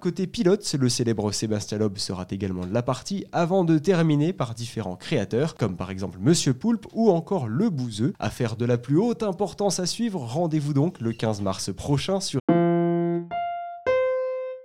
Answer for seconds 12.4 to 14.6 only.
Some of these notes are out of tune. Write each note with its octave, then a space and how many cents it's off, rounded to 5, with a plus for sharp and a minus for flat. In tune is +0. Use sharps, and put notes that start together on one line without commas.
F3 -35
F5 -10
C5 -25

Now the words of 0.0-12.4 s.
Côté pilote, le célèbre Sébastien Loeb sera également de la partie, avant de terminer par différents créateurs, comme par exemple Monsieur Poulpe ou encore Le Bouzeux. Affaire de la plus haute importance à suivre, rendez-vous donc le 15 mars prochain sur